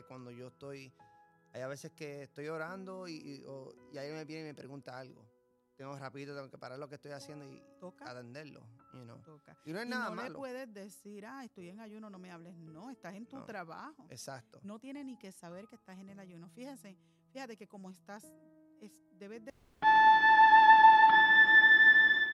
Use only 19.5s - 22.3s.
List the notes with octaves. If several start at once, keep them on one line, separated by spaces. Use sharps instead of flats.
A5
A6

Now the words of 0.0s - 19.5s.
cuando yo estoy, hay a veces que estoy orando y, y, o- y alguien me viene y me pregunta algo. Tengo rapidito, tengo que parar lo que estoy haciendo y Toca, atenderlo, you know. toca. Y no es y nada no le malo. puedes decir, ah, estoy en ayuno, no me hables. No, estás en tu No. trabajo. Exacto. No tiene ni que saber que estás en el ayuno. Fíjense, fíjate que como estás, es- debes de